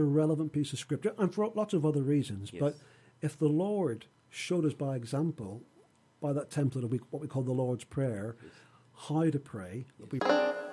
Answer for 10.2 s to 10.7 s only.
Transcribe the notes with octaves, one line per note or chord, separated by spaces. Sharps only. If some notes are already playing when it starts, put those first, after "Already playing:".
C4 D4 G#4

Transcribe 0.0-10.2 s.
relevant piece of scripture, and for lots of other reasons. Yes. But if the Lord showed us by example, by that template of what we call the Lord's Prayer, Yes. How to pray, that Yes. we